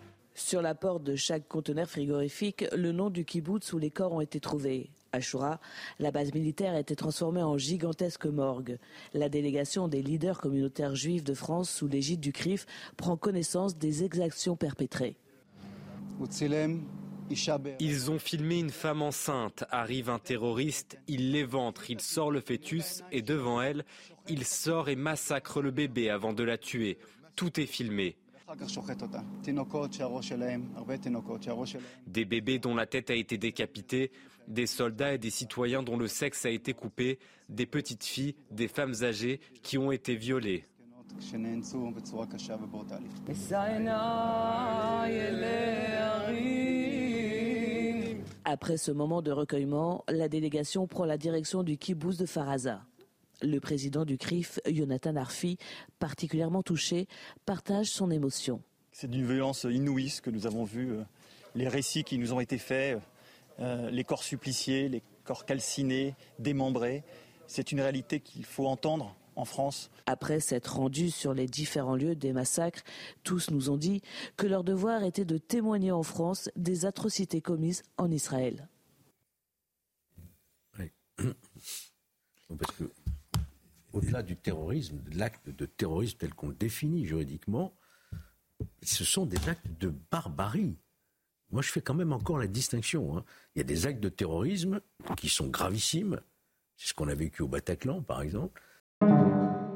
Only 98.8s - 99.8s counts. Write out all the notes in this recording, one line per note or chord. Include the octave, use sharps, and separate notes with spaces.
G#3
D3
G2